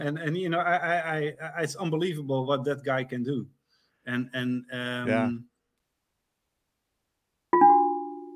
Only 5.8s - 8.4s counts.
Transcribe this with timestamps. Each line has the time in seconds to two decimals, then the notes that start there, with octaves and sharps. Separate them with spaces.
7.53 F4
7.61 D4
7.69 F#4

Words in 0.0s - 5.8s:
and and you know, I, I, I, it's unbelievable what that guy can do, and and um, Yeah.